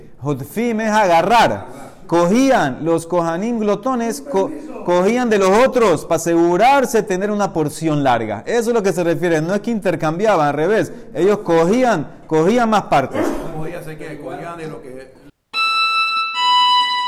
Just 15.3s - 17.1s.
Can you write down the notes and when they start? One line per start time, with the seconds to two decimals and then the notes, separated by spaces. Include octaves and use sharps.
15.54 E6
16.35 B5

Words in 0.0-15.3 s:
Hotfim es agarrar. Cogían los cojanim glotones, cogían de los otros para asegurarse tener una porción larga. Eso es lo que se refiere. No es que intercambiaban, al revés. Ellos cogían, cogían más partes. Podía ser que cogían de lo que